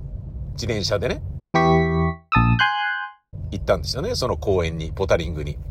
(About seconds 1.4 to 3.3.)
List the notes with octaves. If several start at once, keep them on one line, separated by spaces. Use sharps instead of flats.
E2 E3 E4 G4 C#6 B6
A#1 A5 D#6 E6
G#5 C6 F#6 G6